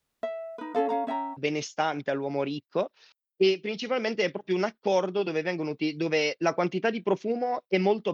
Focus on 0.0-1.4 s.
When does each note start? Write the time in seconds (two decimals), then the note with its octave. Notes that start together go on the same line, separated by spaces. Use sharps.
0.23 E5
0.58 D#4 B4
0.75 C#4 D4 A4 F5
0.89 C#4 F5 A#5
1.07 C#4 E5 G5 A#5